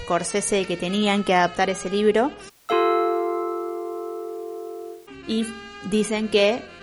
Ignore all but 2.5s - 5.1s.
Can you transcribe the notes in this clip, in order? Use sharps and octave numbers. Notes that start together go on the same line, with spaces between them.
F4 G4 A4 F5 E6